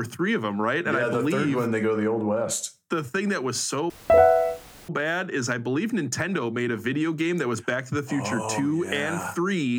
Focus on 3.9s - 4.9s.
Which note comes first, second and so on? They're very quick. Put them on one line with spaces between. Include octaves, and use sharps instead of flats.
E5 B4 F#5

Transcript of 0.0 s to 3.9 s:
three of them, right? And yeah, I the third believe one they go the old west. the thing that was so